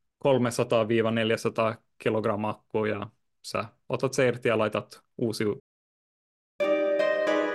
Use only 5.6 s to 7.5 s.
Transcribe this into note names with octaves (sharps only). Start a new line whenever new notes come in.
D#4 G4 D5
C5 D#5
D#4 G#4 B4 D5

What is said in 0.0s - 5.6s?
300-400 kilogramma akku ja sä otat se irti ja laitat uusi